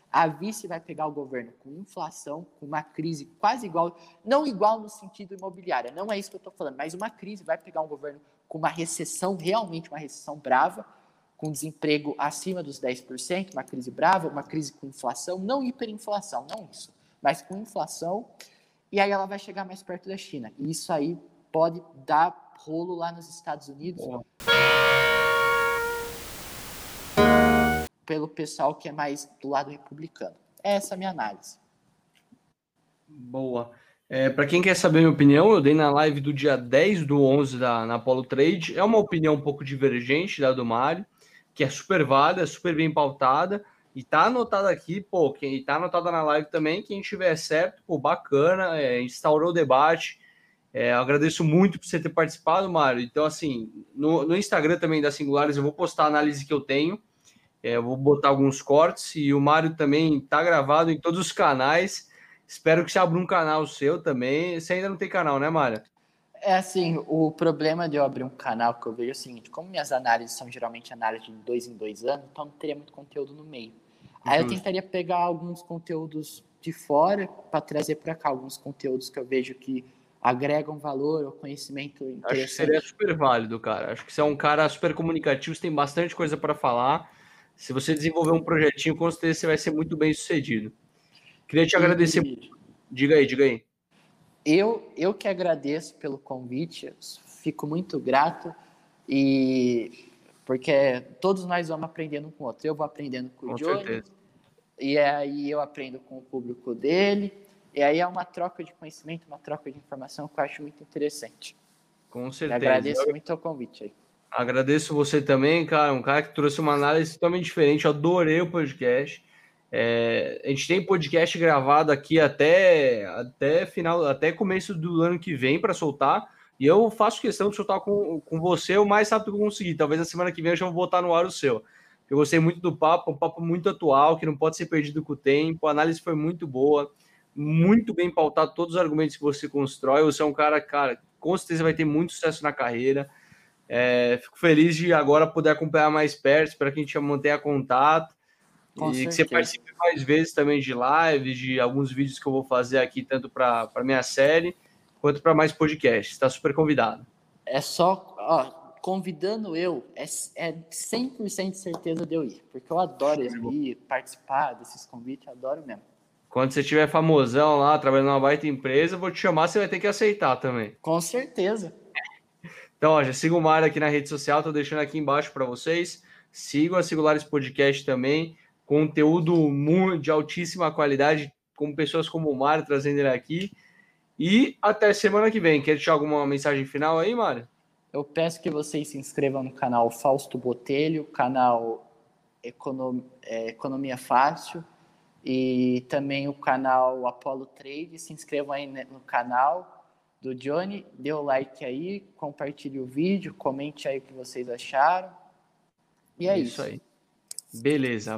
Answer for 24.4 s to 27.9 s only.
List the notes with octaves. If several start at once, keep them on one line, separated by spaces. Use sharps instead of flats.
A#4 C#5 D#5
D#2 G#3 A#3 F#5